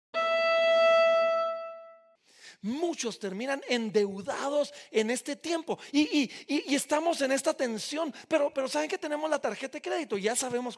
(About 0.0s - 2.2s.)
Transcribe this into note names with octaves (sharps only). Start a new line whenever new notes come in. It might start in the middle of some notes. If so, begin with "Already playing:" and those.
E5